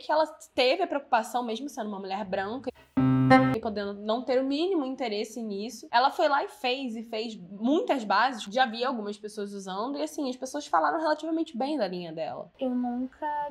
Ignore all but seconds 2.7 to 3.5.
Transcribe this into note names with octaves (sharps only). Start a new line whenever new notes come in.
C3
C3 C4